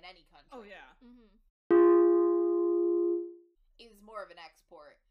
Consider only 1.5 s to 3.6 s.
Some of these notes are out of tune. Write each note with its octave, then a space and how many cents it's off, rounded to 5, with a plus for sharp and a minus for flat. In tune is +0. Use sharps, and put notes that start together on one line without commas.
F4 -15 G#4 -20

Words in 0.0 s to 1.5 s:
any country. oh yeah, mhm.